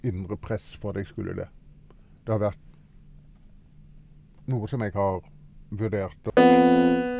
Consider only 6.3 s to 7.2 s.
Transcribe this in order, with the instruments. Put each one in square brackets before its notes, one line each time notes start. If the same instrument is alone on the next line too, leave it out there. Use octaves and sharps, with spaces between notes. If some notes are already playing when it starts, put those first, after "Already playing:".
[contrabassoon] F2 [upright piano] B3